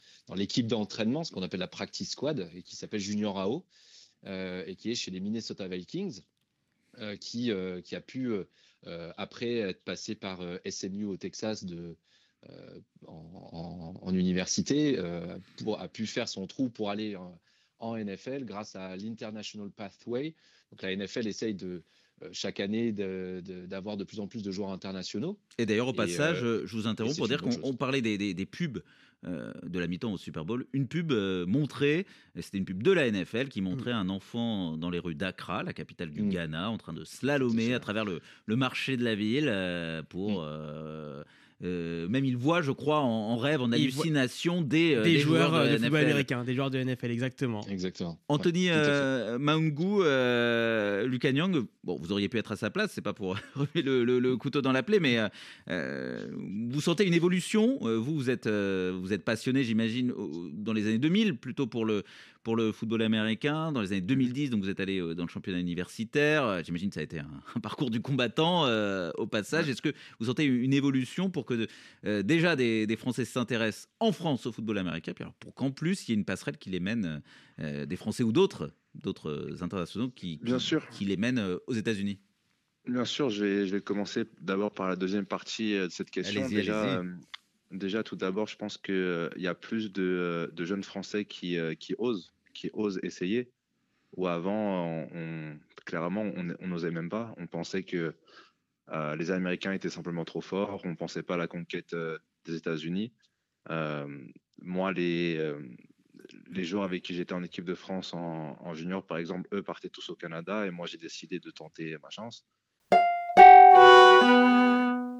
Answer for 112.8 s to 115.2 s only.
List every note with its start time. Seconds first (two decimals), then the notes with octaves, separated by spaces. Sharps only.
112.92 F5
113.37 G4 F#5
113.74 F#4 B4
114.25 B3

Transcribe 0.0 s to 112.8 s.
l'équipe d'entraînement, ce qu'on appelle la practice squad, et qui s'appelle Junior Ao, euh, et qui est chez les Minnesota Vikings, euh, qui euh, qui a pu après être passé par SMU au Texas en, université, a pu faire son trou pour aller en, NFL grâce à l'International Pathway. Donc la NFL essaye de chaque année de- de- d'avoir de, plus en plus de joueurs internationaux. Et d'ailleurs, au passage, euh, je vous interromps pour dire qu'on parlait des, des- des pubs euh, de la mi-temps au Super Bowl. Une pub euh, montrée, et c'était une pub de la NFL qui montrait un enfant dans les rues d'Accra, la capitale du Ghana, en train de slalomer à travers le, le marché de la ville euh, pour. euh, euh, même il voit, je crois, en, en rêve, en Il voit- hallucination des, euh, des des joueurs euh, de, la football NFL. américain, des joueurs de NFL, exactement. Exactement. Anthony euh, Maungu, euh, Lucas Nyang, bon, vous auriez pu être à sa place, c'est pas pour remettre le, le- le couteau dans la plaie, mais vous sentez une évolution. Vous, vous êtes, euh, vous êtes passionné, j'imagine, dans les années 2000, plutôt pour le, pour le football américain. Dans les années 2010, donc vous êtes allé euh, dans le championnat universitaire. Euh, J'imagine que ça a été un, un parcours du combattant euh, au passage. Est-ce que vous sentez une évolution pour que euh, déjà des, des Français s'intéressent en France au football américain, puis alors pour qu'en plus il y ait une passerelle qui les mène, euh, des Français ou d'autres, d'autres internationaux qui, qui, Bien sûr. qui les mènent aux États-Unis? Bien sûr, je vais, je vais commencer d'abord par la deuxième partie de cette question. Déjà, déjà, tout d'abord, je pense qu'il y a plus de, euh, jeunes Français qui, euh, qui osent, qui osent essayer. Où avant, clairement, on n'osait même pas. On pensait que euh, les Américains étaient simplement trop forts. On ne pensait pas à la conquête euh, des États-Unis. Euh, moi, les, euh, les joueurs avec qui j'étais en équipe de France en, junior, par exemple, eux partaient tous au Canada et moi, j'ai décidé de tenter ma chance.